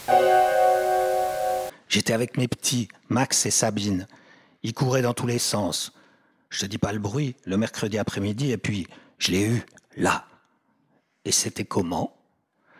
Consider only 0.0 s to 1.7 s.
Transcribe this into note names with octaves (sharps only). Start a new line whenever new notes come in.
F#4 C5 C#5 D#5 F#5 G5